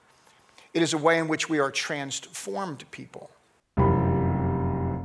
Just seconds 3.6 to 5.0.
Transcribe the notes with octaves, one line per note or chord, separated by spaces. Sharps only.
F1 F#2 C3 E3 G4 B5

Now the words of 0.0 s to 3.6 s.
It is a way in which we are transformed people